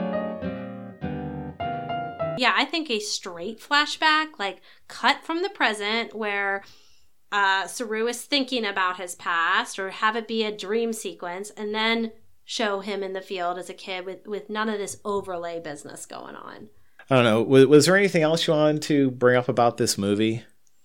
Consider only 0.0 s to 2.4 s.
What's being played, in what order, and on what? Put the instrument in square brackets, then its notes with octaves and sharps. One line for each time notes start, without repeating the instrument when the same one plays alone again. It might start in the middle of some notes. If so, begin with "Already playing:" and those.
Already playing: [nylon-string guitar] F#3 A3 D4 F4 G#4 [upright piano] C#5 D5
[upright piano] D#5
[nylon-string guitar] A#2 G3 C4
D#2 D3 G3 B3 D4
[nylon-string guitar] D2 C3 D#3 G#3 B3 [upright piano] F5
[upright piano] F5
[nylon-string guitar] D#3 [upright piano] E5